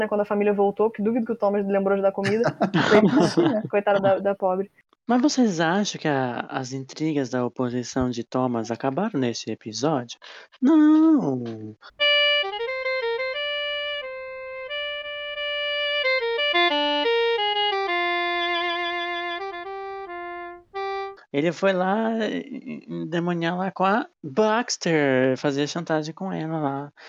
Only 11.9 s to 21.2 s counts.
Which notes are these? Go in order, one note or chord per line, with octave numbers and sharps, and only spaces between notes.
D5
G4
G#4
A#4
C5
C5
A#4
C5
D5
C5
D5
D5
D5
C5
A#4
D5
F4
D4
A#4
G#4
G#4
G4
F4
G4
F4
G4
F4
G4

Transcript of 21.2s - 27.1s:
Ele foi lá demoniar lá com a Baxter, fazer chantagem com ela lá